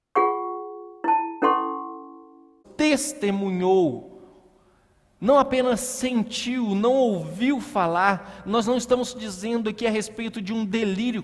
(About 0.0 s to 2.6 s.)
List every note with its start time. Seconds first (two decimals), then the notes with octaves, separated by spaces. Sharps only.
0.15 F4 G#4 F#5 C#6
1.04 E4 A5
1.42 C#4 E4 A4 F#5 C6 C#6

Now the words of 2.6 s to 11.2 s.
testemunhou não apenas sentiu, não ouviu falar, nós não estamos dizendo aqui a respeito de um delírio